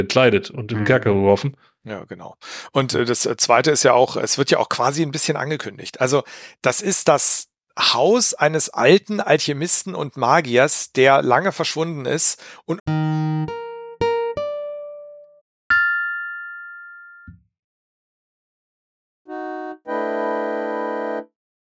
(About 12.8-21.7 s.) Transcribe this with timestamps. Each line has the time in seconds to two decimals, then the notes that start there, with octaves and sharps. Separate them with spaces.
12.87 D#3
13.48 A#4
14.01 A#4
14.37 D5
15.70 F6 A6
19.28 D#4 F#4
19.87 A3 D4 E4 B4 D#5 G5